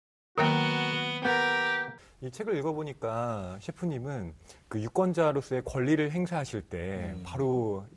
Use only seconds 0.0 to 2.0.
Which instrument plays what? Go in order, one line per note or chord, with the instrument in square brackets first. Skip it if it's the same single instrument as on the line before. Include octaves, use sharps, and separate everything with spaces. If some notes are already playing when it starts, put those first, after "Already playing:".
[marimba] D#3 F#3 A#3 [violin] B3 [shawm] F#4 [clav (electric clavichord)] A#4
[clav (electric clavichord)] B3 [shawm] G4 [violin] A#4